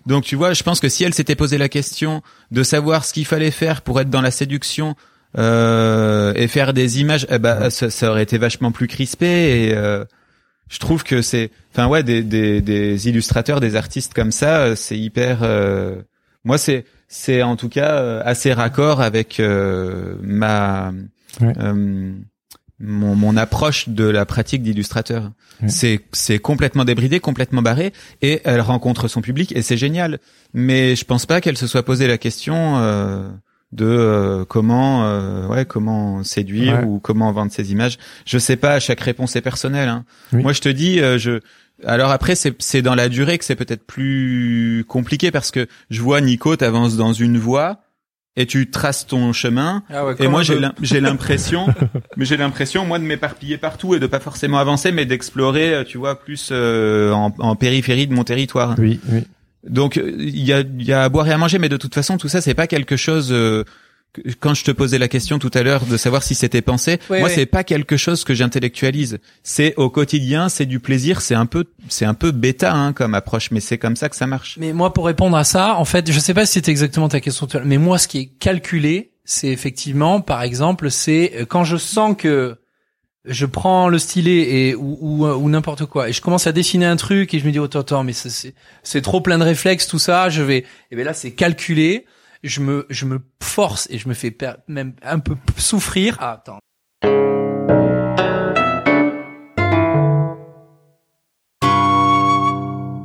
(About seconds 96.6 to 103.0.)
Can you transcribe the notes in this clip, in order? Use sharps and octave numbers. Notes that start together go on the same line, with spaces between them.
G#2 C#3 G#4
B1 D5
D#2 F#3
F2 B2 E5
C#3 F#3 A3 D4 C#7
G2 F4 F5
E3
D3
G2 C3 F4 B4 C#6